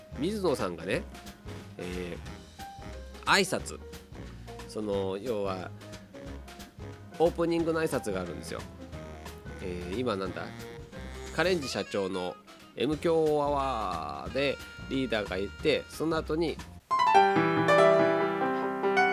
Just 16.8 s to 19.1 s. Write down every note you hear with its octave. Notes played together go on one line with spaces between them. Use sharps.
C6
B5
A5
G3 G5
E3
E3
D5
G3 E5
E3
G3
C4
G3
G3
F#5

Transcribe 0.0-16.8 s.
水野さんがね、えー挨拶。その要はオープニングの挨拶があるんですよ、えー今なんだ？カレンジ社長の M 強アワーで リーダーがいてその後に、